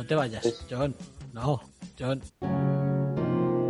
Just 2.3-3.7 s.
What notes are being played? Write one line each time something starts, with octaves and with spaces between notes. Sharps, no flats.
C#3 F#3 A3 C#4 F#4
C3 F3 A#3 D#4